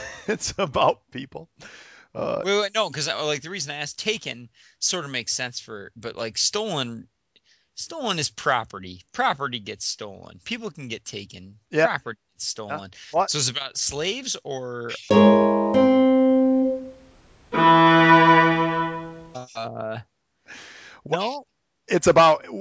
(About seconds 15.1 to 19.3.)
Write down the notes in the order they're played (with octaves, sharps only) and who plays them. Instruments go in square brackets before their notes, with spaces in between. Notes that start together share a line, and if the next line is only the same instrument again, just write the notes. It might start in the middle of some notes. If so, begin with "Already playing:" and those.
[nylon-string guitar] G#3 E4 A#4 C#5
C4
[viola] E3 B4